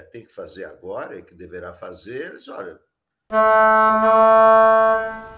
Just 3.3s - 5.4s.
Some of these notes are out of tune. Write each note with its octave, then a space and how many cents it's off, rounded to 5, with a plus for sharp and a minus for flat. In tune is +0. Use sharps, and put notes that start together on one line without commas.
A3 -10
A3 +15